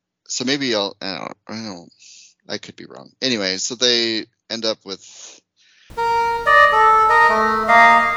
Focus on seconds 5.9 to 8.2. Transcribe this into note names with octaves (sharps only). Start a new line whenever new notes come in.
A#4
D5 D#5
A4
A#4 D#5
A3
A#3 D#5 F5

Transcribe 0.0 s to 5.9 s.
so maybe I'll I don't, I don't I could be wrong. Anyway, so they end up with